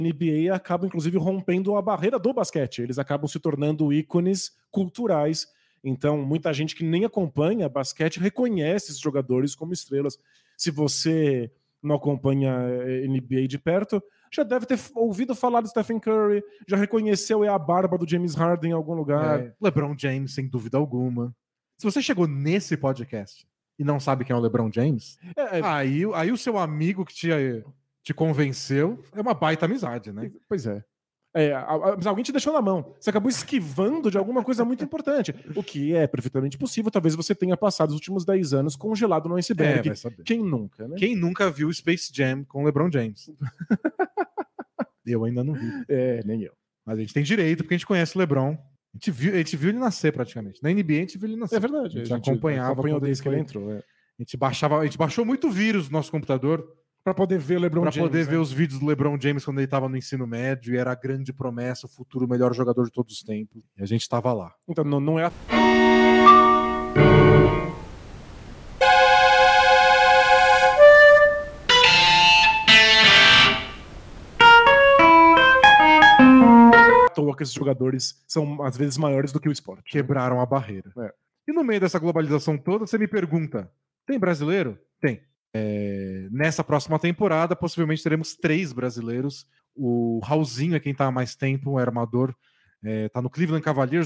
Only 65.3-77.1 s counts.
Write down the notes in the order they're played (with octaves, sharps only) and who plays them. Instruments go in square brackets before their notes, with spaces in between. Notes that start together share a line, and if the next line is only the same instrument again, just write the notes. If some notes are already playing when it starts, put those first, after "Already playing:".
[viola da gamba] A#3 D#4 F#4
[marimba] D6
[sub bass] F1 [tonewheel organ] G#2 D3 F#4 [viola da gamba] D#3 F3
[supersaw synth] C5 F#5 G#5
[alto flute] D5
[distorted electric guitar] B4
F5 A5
A3
A3 G4
[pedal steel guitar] A#4
C#5
E4
C5
G#5
D#4
G#5
C4
A#3
A#4
B4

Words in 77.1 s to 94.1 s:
toa que esses jogadores são às vezes maiores do que o esporte. Quebraram a barreira. É. E no meio dessa globalização toda, você me pergunta: tem brasileiro? Tem. É, nessa próxima temporada, possivelmente teremos três brasileiros. O Raulzinho é quem está há mais tempo, o armador. É, tá no Cleveland Cavaliers,